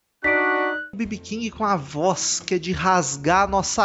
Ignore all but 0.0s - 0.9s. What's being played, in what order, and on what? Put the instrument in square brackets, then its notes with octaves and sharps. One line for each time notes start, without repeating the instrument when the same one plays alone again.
[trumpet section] D4 F#4 [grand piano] D#4 D5 [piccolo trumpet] F#6 [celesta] B6 D7